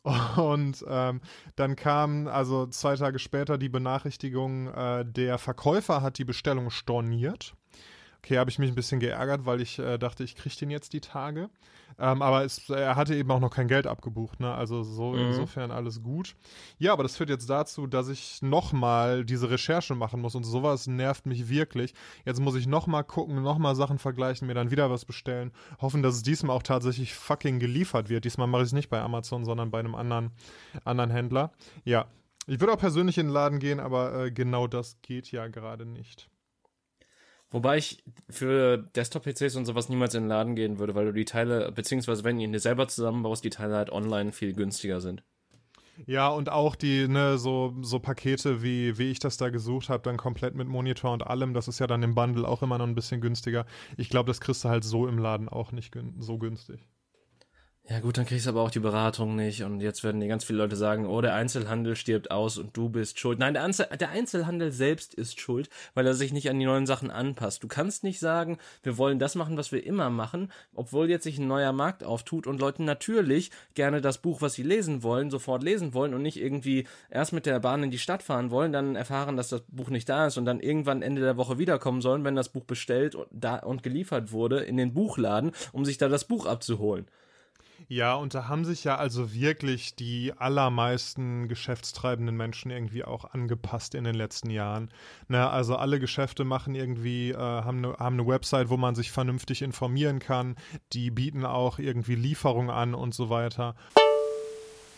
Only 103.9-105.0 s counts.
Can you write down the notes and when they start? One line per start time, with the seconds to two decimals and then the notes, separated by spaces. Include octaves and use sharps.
103.97 A4 D5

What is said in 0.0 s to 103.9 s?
Und ähm, dann kam also zwei Tage später die Benachrichtigung, äh, der Verkäufer hat die Bestellung storniert. Okay, habe ich mich ein bisschen geärgert, weil ich äh, dachte, ich kriege den jetzt die Tage. Ähm, aber es, er hatte eben auch noch kein Geld abgebucht, ne? Also so mhm. insofern alles gut. Ja, aber das führt jetzt dazu, dass ich nochmal diese Recherche machen muss und sowas nervt mich wirklich. Jetzt muss ich nochmal gucken, nochmal Sachen vergleichen, mir dann wieder was bestellen, hoffen, dass es diesmal auch tatsächlich fucking geliefert wird. Diesmal mache ich es nicht bei Amazon, sondern bei einem anderen, anderen Händler. Ja. Ich würde auch persönlich in den Laden gehen, aber äh, genau das geht ja gerade nicht. Wobei ich für Desktop-PCs und sowas niemals in den Laden gehen würde, weil du die Teile, beziehungsweise wenn du ihn selber zusammenbaust, die Teile halt online viel günstiger sind. Ja, und auch die, ne, so, so Pakete, wie, wie ich das da gesucht habe, dann komplett mit Monitor und allem, das ist ja dann im Bundle auch immer noch ein bisschen günstiger. Ich glaube, das kriegst du halt so im Laden auch nicht gün so günstig. Ja gut, dann kriegst du aber auch die Beratung nicht und jetzt werden dir ganz viele Leute sagen, oh, der Einzelhandel stirbt aus und du bist schuld. Nein, der, Einzel der Einzelhandel selbst ist schuld, weil er sich nicht an die neuen Sachen anpasst. Du kannst nicht sagen, wir wollen das machen, was wir immer machen, obwohl jetzt sich ein neuer Markt auftut und Leute natürlich gerne das Buch, was sie lesen wollen, sofort lesen wollen und nicht irgendwie erst mit der Bahn in die Stadt fahren wollen, dann erfahren, dass das Buch nicht da ist und dann irgendwann Ende der Woche wiederkommen sollen, wenn das Buch bestellt und, da und geliefert wurde in den Buchladen, um sich da das Buch abzuholen. Ja, und da haben sich ja also wirklich die allermeisten geschäftstreibenden Menschen irgendwie auch angepasst in den letzten Jahren. Na, also alle Geschäfte machen irgendwie, äh, haben, eine, haben eine Website, wo man sich vernünftig informieren kann. Die bieten auch irgendwie Lieferungen an und so weiter